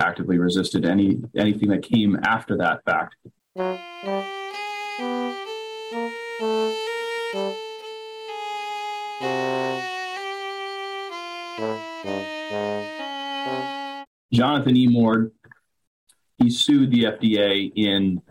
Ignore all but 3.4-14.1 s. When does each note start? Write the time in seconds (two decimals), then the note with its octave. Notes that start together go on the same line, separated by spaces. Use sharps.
3.57 F#3 F4
4.04 G3 G4
4.52 G#4
4.99 B3 G4
5.46 A4
5.92 A#3 A#4
6.40 A3 A4
6.87 A#4
7.34 G3 A4
7.81 A4
8.28 G#4
9.22 C3 F#4
10.16 G4
11.11 F4
11.58 A2 E4
12.04 G2 D#4
12.51 G#2
12.99 C#4
13.46 C3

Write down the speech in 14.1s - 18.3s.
Jonathan E. Mord, he sued the FDA in